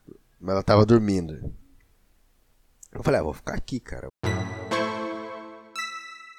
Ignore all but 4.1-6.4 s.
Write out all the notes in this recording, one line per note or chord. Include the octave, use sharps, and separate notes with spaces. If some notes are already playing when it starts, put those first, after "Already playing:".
F#2 A2 B6
A3 E4 C5 C#6
E6 B6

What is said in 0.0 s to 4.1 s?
Mas ela tava dormindo. Eu falei, ah, vou ficar aqui, cara.